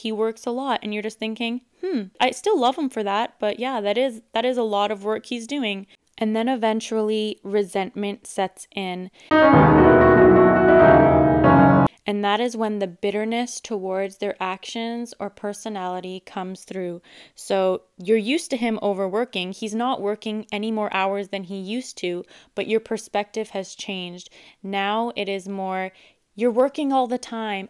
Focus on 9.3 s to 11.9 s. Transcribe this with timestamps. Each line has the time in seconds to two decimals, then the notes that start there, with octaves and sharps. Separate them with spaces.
9.31 D#4
9.42 C#4
9.52 E1 D#2 D#3 B3
9.78 F#4
9.84 E4
10.01 F#4
10.16 B1 B2 F#4
10.26 E4
10.36 F#4
10.56 F#4
10.68 E4
10.79 E1 D#2 C#3 E3 D#4
11.43 F#1 F#2 C#3 E3 C#4